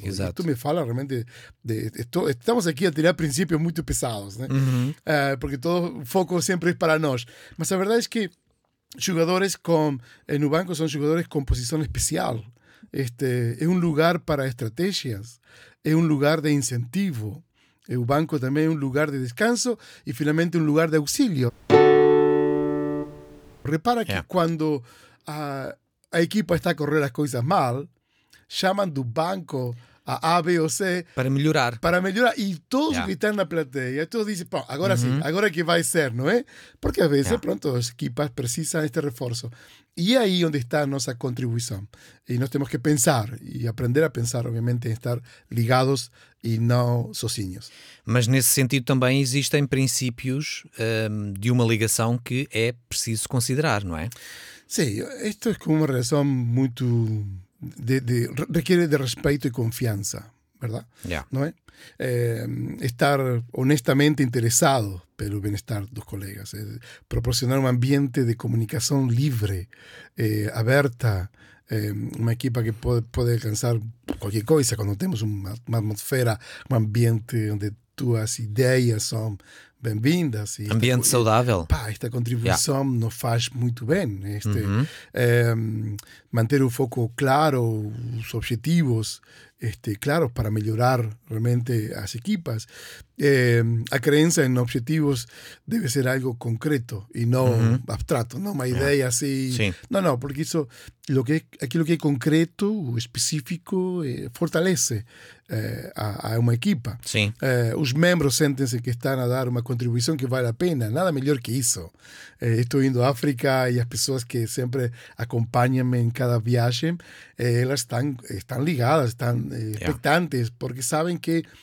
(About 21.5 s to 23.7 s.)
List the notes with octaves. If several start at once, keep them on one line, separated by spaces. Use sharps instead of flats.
D3 F#4 A4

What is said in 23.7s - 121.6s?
Repara que yeah. cuando a, a equipa está a correr las cosas mal, llaman do banco a A, B ou C. Para melhorar. Para melhorar. E todos yeah. estão na plateia, todos dizem, pô, agora sim, agora que vai ser, não é? Porque às vezes, yeah. pronto, as equipas precisam este reforço. E é aí onde está a nossa contribuição. E nós temos que pensar e aprender a pensar, obviamente, em estar ligados e não sozinhos. Mas nesse sentido também existem princípios um, de uma ligação que é preciso considerar, não é? Sim, isto é como uma relação muito de, de, requiere de respeto y confianza, ¿verdad? Yeah. ¿No es? Eh, estar honestamente interesado pelo bienestar dos colegas, eh, proporcionar un ambiente de comunicación libre, eh, aberta, eh, uma equipa que pode, pode alcançar qualquer coisa quando temos uma, uma atmosfera, um ambiente onde tuas ideias são bem-vindas. Ambiente esta, saudável. Pá, esta contribuição yeah. nos faz muito bem. Este, uhum. é, manter o foco claro, os objetivos este, claros para melhorar realmente as equipas. É, a crença em objetivos deve ser algo concreto e não uhum. abstrato, não uma ideia assim. Sim. Não, não, porque isso, lo que aquilo que é concreto, específico, eh, fortalece eh, a, a, uma equipa. Sim. Eh, os membros sentem-se que estão a dar uma contribuição que vale a pena, nada melhor que isso. Eh, estou indo à África e as pessoas que sempre acompanham-me em cada viagem, eh, elas estão, estão ligadas, estão eh, expectantes, porque sabem que